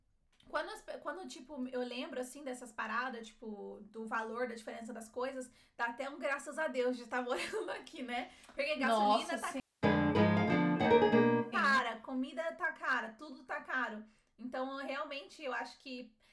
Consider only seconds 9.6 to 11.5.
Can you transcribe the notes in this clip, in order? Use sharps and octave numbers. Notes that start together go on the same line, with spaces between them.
F2 D3 G#3 D4 B4
G#2 F3 G#3 B4
F5
D3 F3 B3 D4
D#2 D#3 A#3 F#5
A#4
G#4
B2 A#3 D4